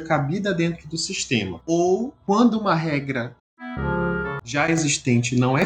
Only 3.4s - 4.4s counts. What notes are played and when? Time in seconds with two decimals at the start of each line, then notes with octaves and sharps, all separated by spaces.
3.60 B3 E4
3.77 C#2 F3 G4 G#4 A#4
4.24 C#3 A4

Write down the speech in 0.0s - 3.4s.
cabida dentro do sistema. Ou quando uma regra